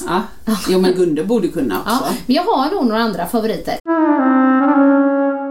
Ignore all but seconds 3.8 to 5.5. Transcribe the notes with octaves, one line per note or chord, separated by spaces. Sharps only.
E4
D#4
D4
C4
C#4
D4
C#4